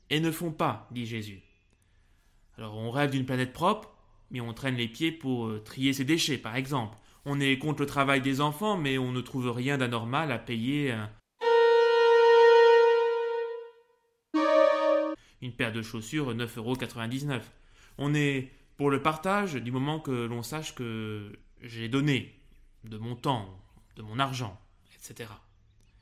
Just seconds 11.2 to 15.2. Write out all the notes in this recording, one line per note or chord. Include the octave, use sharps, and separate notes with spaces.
A#4 B4
D#4 C#5 D5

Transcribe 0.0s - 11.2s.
et ne font pas, dit Jésus. Alors on rêve d'une planète propre, mais on traîne les pieds pour euh, trier ses déchets, par exemple. On est contre le travail des enfants, mais on ne trouve rien d'anormal à payer